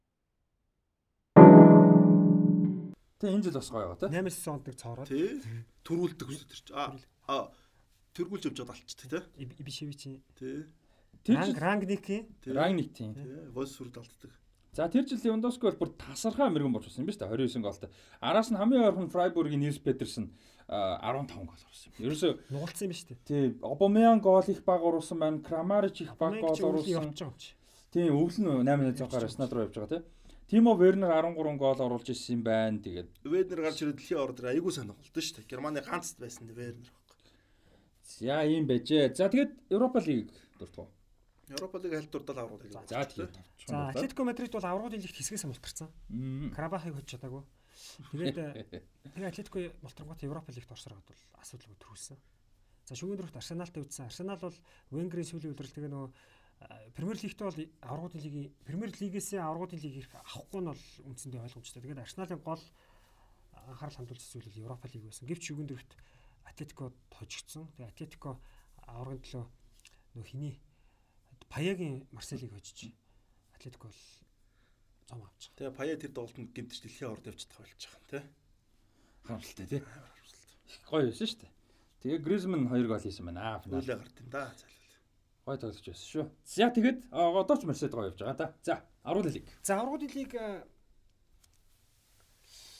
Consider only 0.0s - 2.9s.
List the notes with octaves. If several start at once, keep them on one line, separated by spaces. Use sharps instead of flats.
C#3 E3 F#3 G#3 D4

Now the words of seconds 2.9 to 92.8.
Тэг энэ жил бас гоё байгаа те. 8 сезонд нэг цоороод. Тий. Төрүүлдэг үстэй тэр чи. А тэргүүлж явж чад алчдаг те. Ибишевичи. Тий. Тэр Рангникийн. Рангник тийм. Тий. Вольсбург алддаг. За тэр жил Левандовски бол бүр тасархаа мэрэгэн болж болсон юм ба шүү дээ 29 голтой. Араас нь хамгийн ойрхон Фрайбургийн Нилс Петерсон 15 гол оруулсан юм. Ерөөсөө нугалсан юм ба шүү дээ. Тий, Обамян гол их баг оруулсан байна. Крамарич их баг гол оруулсан. Тийм, өвлөн 8 6-аар Снад руу явж байгаа тий. Тимо Вернер 13 гол оруулж ирсэн юм байна. Тэгээд Вернер гарч ирээд дэлхийн ордер айгүй тоглолтсон шүү дээ. Германы ганц байсан Вернер байхгүй. За ийм байжээ. За тэгээд Европа лиг дуртав. Европа лиг аль дурдал аврагууд лиг. За тэгээд За Атлетико Мадрид бол аврагуудын лигт хэсгээс мултарсан. Карабахыг хөж чадаагүй. Тэгээд тэгээ Атлетико мултрангууд Европа лигт орсороод бол асуудалгүй төрүүлсэн. За шүүгийн дөрөвт Арсеналтай үзсэн. Арсенал бол Венгерийн сүүлийн удирдал тэгээ нөгөө Премьер лигт бол аврагуудын лигийн Премьер лигээс аврагуудын лиг ирэх авахгүй нь бол үндсэндээ ойлгомжтой. Тэгээд Арсеналын гол анхаарал хандуулсан зүйл бол Европа лиг байсан. Гэвч шүгэн дөрөвт Атлетико хожигдсон. Тэгээд Атлетико аврагын төлөө нөх хиний Паягийн Марселийг хожиж Атлетико бол зам авч байгаа. Тэгээ Пая тэр тоглолтод гэмтэж дэлхийн орд явж чадах болж байгаа юм тий. Харамсалтай тий. Их гоё байсан шүү дээ. Тэгээ Гризман 2 гол хийсэн байна. Аа финал. Үлээ гарт юм да. Гой тоглож байсан шүү. За тэгэд одоо ч Мерсед гой явж байгаа да. За аргуудын лиг. За аргуудын лиг